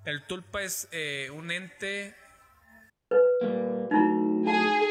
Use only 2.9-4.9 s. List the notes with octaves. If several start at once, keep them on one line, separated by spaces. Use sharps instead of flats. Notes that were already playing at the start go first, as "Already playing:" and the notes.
B4
A#2 G3 A#3
A2 F#3 D#4 E4
G#4 A5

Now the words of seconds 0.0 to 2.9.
El Tulpa es eh, un ente